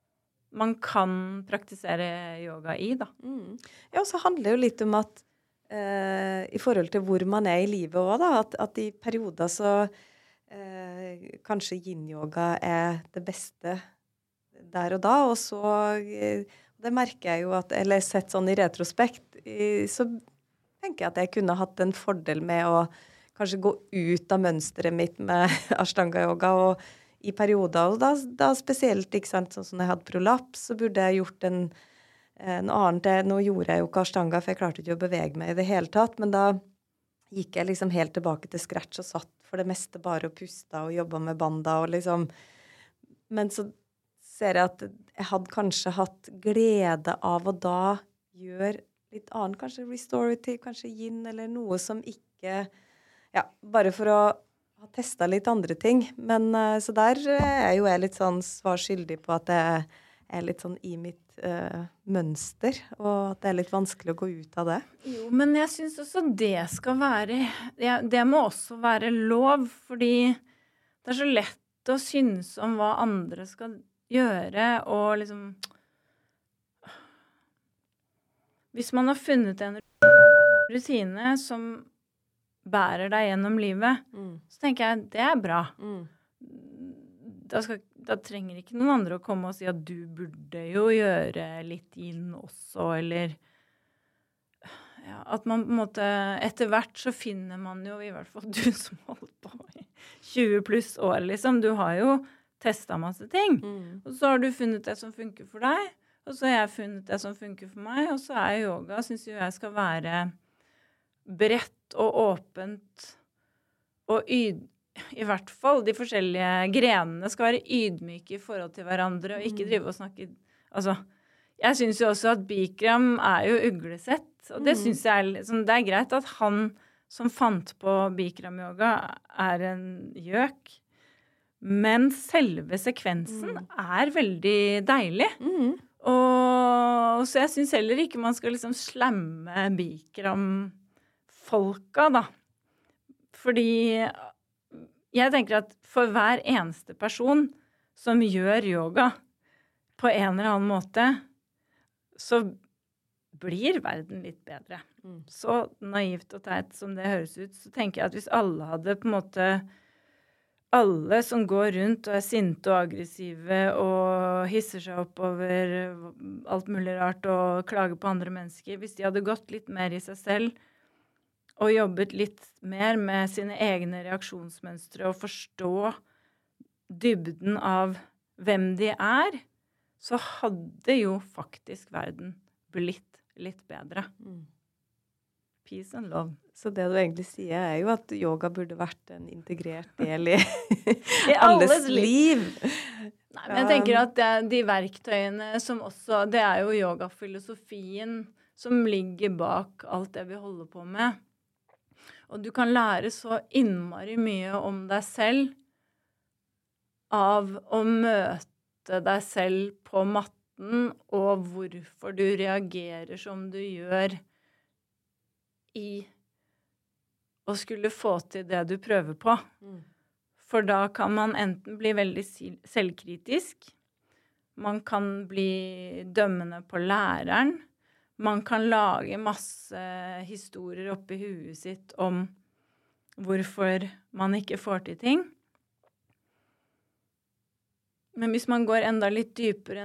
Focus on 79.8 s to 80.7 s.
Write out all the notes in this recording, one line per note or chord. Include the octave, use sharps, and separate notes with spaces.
D5 F#6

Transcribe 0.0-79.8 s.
man kan praktisere yoga i, da. Mm. Ja, og så handler det jo litt om at eh, i forhold til hvor man er i livet òg, da, at, at, i perioder så eh, kanskje yin-yoga er det beste der og da, og så det merker jeg jo at Eller sett sånn i retrospekt, så tenker jeg at jeg kunne hatt en fordel med å kanskje gå ut av mønsteret mitt med ashtanga-yoga. Og i perioder, og da, da, spesielt ikke sant, sånn som jeg hadde prolaps, så burde jeg gjort en, en annen Nå gjorde jeg jo ikke ashtanga, for jeg klarte ikke å bevege meg i det hele tatt. Men da gikk jeg liksom helt tilbake til scratch og satt for det meste bare og pusta og jobba med banda og liksom. Men så ser jeg at jeg hadde kanskje hatt glede av å da gjøre litt annet, kanskje restorative, kanskje yin, eller noe som ikke Ja, bare for å ha testa litt andre ting. Men uh, så der er jo jeg litt sånn svar skyldig på at jeg er litt sånn i mitt uh, mønster, og at det er litt vanskelig å gå ut av det. Jo, men jeg syns også det skal være ja, Det må også være lov, fordi det er så lett å synes om hva andre skal gjøre, og liksom hvis man har funnet en